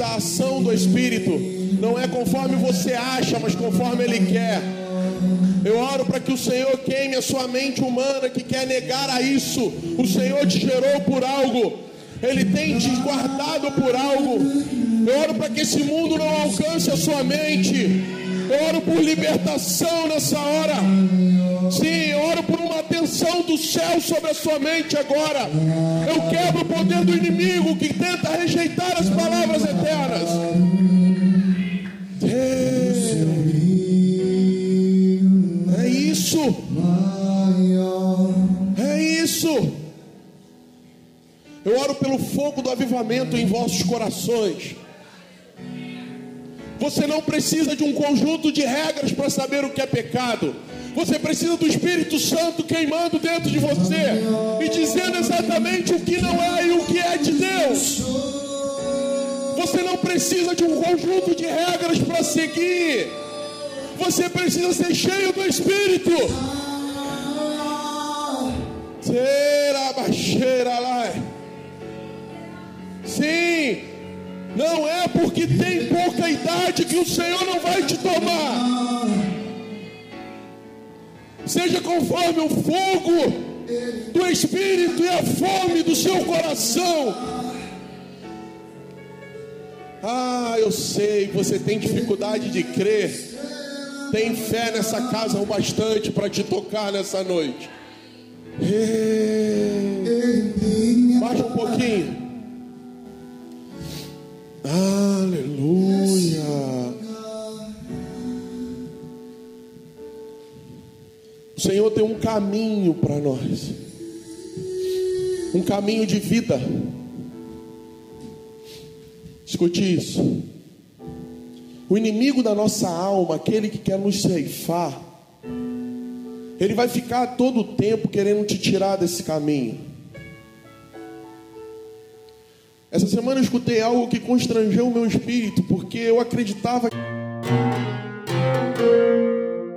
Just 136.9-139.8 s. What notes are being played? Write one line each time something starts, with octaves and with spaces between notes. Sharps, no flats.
A#2
B2 D#3 F#3
G#3 G#4
C3 F3 F#3
B3
F3 A#3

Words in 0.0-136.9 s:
a ação do Espírito. Não é conforme você acha, mas conforme Ele quer. Eu oro para que o Senhor queime a sua mente humana que quer negar a isso. O Senhor te gerou por algo. Ele tem te guardado por algo. Eu oro para que esse mundo não alcance a sua mente. Oro por libertação nessa hora. Sim, oro por uma atenção do céu sobre a sua mente agora. Eu quebro o poder do inimigo que tenta rejeitar as palavras eternas. É isso. É isso. Eu oro pelo fogo do avivamento em vossos corações. Você não precisa de um conjunto de regras para saber o que é pecado. Você precisa do Espírito Santo queimando dentro de você e dizendo exatamente o que não é e o que é de Deus. Você não precisa de um conjunto de regras para seguir. Você precisa ser cheio do Espírito. Sim, não é porque tem pouca idade que o Senhor não vai te tomar. Seja conforme o fogo do Espírito e a fome do seu coração. Ah, eu sei, você tem dificuldade de crer. Tem fé nessa casa o bastante para te tocar nessa noite. Baixa um pouquinho. Aleluia. O Senhor tem um caminho para nós, um caminho de vida. Escute isso. O inimigo da nossa alma, aquele que quer nos ceifar, ele vai ficar todo o tempo querendo te tirar desse caminho. Essa semana eu escutei algo que constrangeu o meu espírito, porque eu acreditava